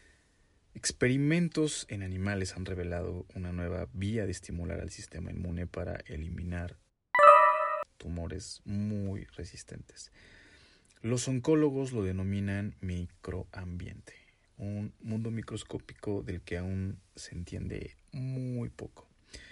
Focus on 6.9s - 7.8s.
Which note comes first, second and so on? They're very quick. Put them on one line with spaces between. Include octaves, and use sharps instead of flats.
B5 D5 E6 D#5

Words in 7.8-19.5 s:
tumores muy resistentes. Los oncólogos lo denominan microambiente, un mundo microscópico del que aún se entiende muy poco.